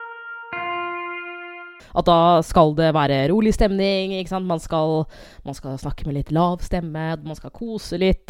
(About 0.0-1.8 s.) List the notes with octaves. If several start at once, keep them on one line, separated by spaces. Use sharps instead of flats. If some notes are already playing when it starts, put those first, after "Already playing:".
Already playing: A#4
F4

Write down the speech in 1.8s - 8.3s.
At da skal det være rolig stemning, ikke sant. Man skal, man skal snakke med litt lav stemme, man skal kose litt.